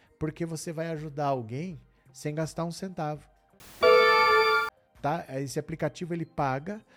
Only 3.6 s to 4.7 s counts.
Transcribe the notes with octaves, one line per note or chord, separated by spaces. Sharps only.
A4 B4 E5 D6 F6